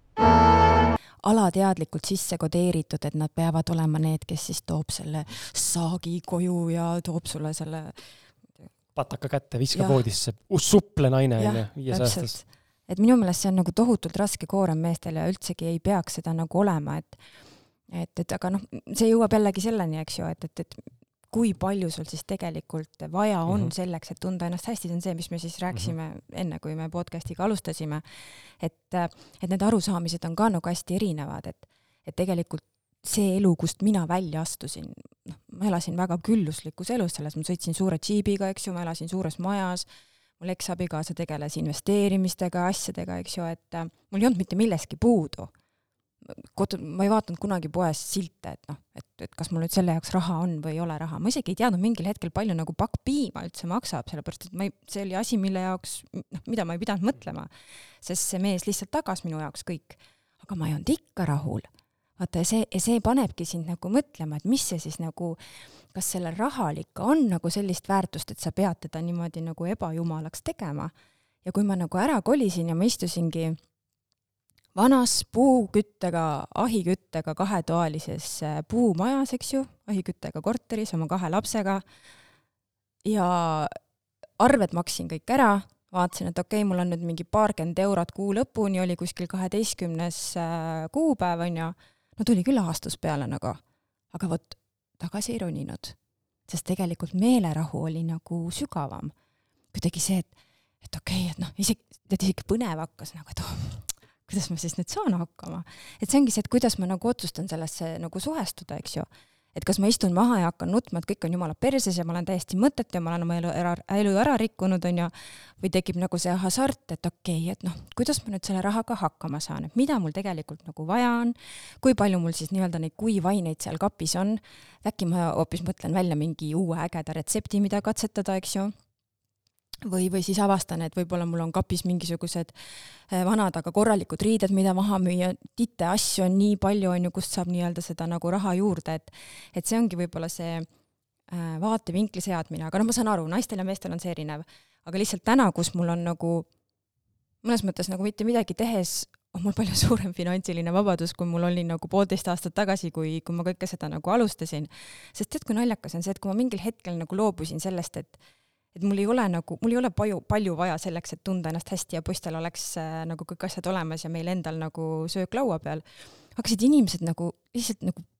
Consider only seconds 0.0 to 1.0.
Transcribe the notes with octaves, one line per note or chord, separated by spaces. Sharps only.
E2 E3 A#3 A4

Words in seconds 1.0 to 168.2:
alateadlikult sisse kodeeritud, et nad peavad olema need, kes siis toob selle saagi koju ja toob sulle selle pataka kätte, viska voodisse, supple naine, onju, viiesaastas. et minu meelest see on nagu tohutult raske koorem meestele ja üldsegi ei peaks seda nagu olema, et et, et aga noh, see jõuab jällegi selleni, eks ju, et, et, et kui palju sul siis tegelikult vaja on mm -hmm. selleks, et tunda ennast hästi, see on see, mis me siis rääkisime mm -hmm. enne, kui me podcast'iga alustasime. et, et need arusaamised on ka nagu hästi erinevad, et, et tegelikult see elu, kust mina välja astusin, noh, ma elasin väga külluslikus elus, selles ma sõitsin suure džiibiga, eks ju, ma elasin suures majas, mul eksabikaasa tegeles investeerimistega, asjadega, eks ju, et mul ei olnud mitte millestki puudu kodu, ma ei vaadanud kunagi poes silte, et noh, et, et kas mul nüüd selle jaoks raha on või ei ole raha, ma isegi ei teadnud mingil hetkel, palju nagu pakk piima üldse maksab, sellepärast et ma ei, see oli asi, mille jaoks, noh, mida ma ei pidanud mõtlema. sest see mees lihtsalt tagas minu jaoks kõik. aga ma ei olnud ikka rahul. vaata, ja see, ja see panebki sind nagu mõtlema, et mis see siis nagu, kas sellel rahal ikka on nagu sellist väärtust, et sa pead teda niimoodi nagu ebajumalaks tegema. ja kui ma nagu ära kolisin ja ma istusingi vanas puuküttega, ahiküttega kahetoalises äh, puumajas, eks ju, ahiküttega korteris oma kahe lapsega ja arved maksin kõik ära, vaatasin, et okei okay,, mul on nüüd mingi paarkümmend eurot kuu lõpuni, oli kuskil kaheteistkümnes äh, kuupäev, on ju, no tuli küll aastus peale nagu. aga vot tagasi ei roninud, sest tegelikult meelerahu oli nagu sügavam. kuidagi see, et, et okei okay,, et noh, isegi, tead isegi põnev hakkas nagu, et oh, kuidas ma siis nüüd saan hakkama. et see ongi see, et kuidas ma nagu otsustan sellesse nagu suhestuda, eks ju. Et kas ma istun maha ja hakkan nutma, et kõik on jumala perses ja ma olen täiesti mõttetu ja ma olen oma elu ära, elu ära rikkunud, on ju, või tekib nagu see hasart, et okei okay,, et noh, kuidas ma nüüd selle rahaga hakkama saan, et mida mul tegelikult nagu vaja on, kui palju mul siis nii-öelda neid kuivaineid seal kapis on, äkki ma hoopis mõtlen välja mingi uue ägeda retsepti, mida katsetada, eks ju või, või siis avastan, et võib-olla mul on kapis mingisugused äh, vanad, aga korralikud riided, mida maha müüa, titte asju on nii palju, on ju, kust saab nii-öelda seda nagu raha juurde, et et see ongi võib-olla see äh, vaatevinkli seadmine, aga noh, ma saan aru, naistel ja meestel on see erinev. aga lihtsalt täna, kus mul on nagu mõnes mõttes nagu mitte midagi tehes, on mul palju suurem finantsiline vabadus, kui mul oli nagu poolteist aastat tagasi, kui, kui ma kõike seda nagu alustasin. sest tead, kui naljakas on see, et kui ma mingil hetkel nagu loobusin sellest, et et mul ei ole nagu, mul ei ole palju, palju vaja selleks, et tunda ennast hästi ja poistel oleks äh, nagu kõik asjad olemas ja meil endal nagu söök laua peal, hakkasid inimesed nagu lihtsalt nagu,